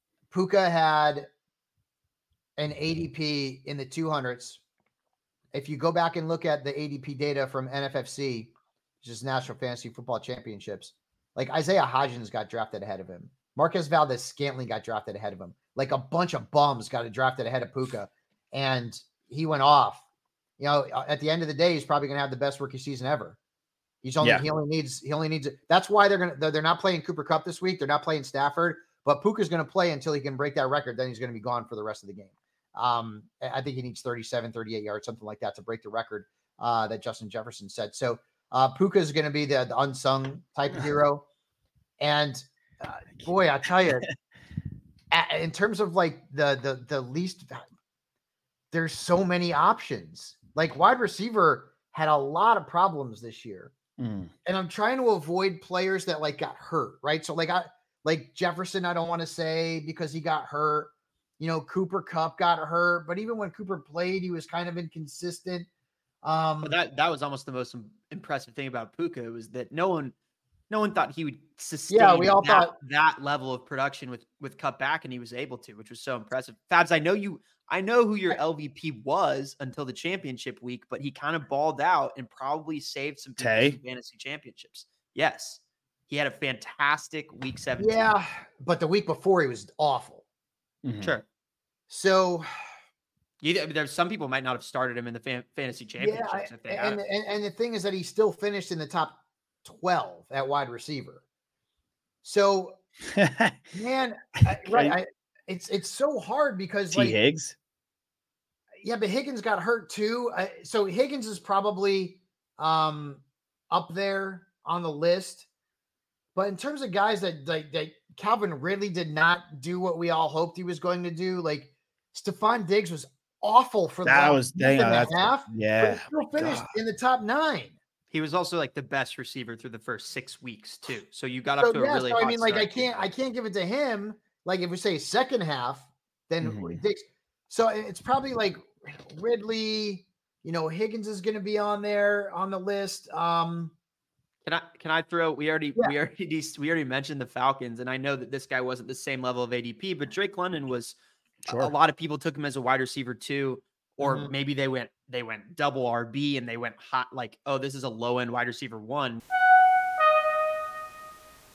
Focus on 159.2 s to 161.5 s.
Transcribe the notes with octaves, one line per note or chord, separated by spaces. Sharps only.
F#5
D#5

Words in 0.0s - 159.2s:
Puka had an ADP in the 200s. If you go back and look at the ADP data from NFFC, which is National Fantasy Football Championships, like Isaiah Hodgins got drafted ahead of him. Marquez Valdes-Scantling got drafted ahead of him. Like a bunch of bums got drafted ahead of Puka, and he went off. You know, uh, at the end of the day, he's probably going to have the best rookie season ever. He's only Yeah. he only needs he only needs that's why they're gonna they're, they're not playing Cooper Kupp this week. They're not playing Stafford, but Puka's going to play until he can break that record. Then he's going to be gone for the rest of the game. Um, I think he needs 37, 38 yards, something like that, to break the record uh, that Justin Jefferson said. So uh, Puka is going to be the, the unsung type of hero. And uh, boy, I tell you, in terms of like the the the least, there's so many options. Like wide receiver had a lot of problems this year mm. and I'm trying to avoid players that like got hurt, right? So like I like Jefferson, I don't want to say because he got hurt. You know, Cooper Kupp got hurt, but even when Cooper played, he was kind of inconsistent. Um But that that was almost the most impressive thing about Puka was that no one no one thought he would sustain yeah, we all that, thought- that level of production with with cut back and he was able to, which was so impressive. Fabs, I know you I know who your LVP was until the championship week, but he kind of balled out and probably saved some Tay? fantasy championships. Yes. He had a fantastic week 17. yeah, but the week before he was awful. Mhm. Sure. So You, there's some people might not have started him in the fan, fantasy yeah, championships I- if they and, and and the thing is that he still finished in the top 12 at wide receiver. So man, I, right, I, it's it's so hard because T. like Higgs. Yeah, but Higgins got hurt too. Uh, so Higgins is probably um up there on the list. But in terms of guys that like that Calvin Ridley did not do what we all hoped he was going to do, like Stefon Diggs was awful for the That last was month dang. and a That's, half, but yeah. he still my finished God. in the top nine. He was also like the best receiver through the first six weeks too. So you got off So, to a really. so I mean, like I can't I can't give it to him. Like if we say second half, then Mhm. Diggs. So it's probably like Ridley. You know, Higgins is going to be on there on the list. Um, Can I can I throw? We already Yeah. we already we already mentioned the Falcons, and I know that this guy wasn't the same level of ADP, but Drake London was. A- Sure. A lot of people took him as a wide receiver too, or Mhm. maybe they went they went double RB and they went hot like oh this is a low end wide receiver one.